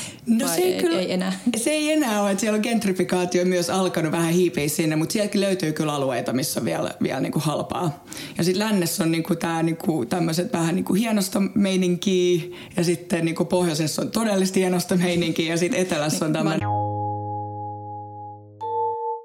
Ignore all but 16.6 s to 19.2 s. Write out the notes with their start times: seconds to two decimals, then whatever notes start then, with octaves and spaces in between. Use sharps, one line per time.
16.61 G#2 G#5
18.61 A#4 A5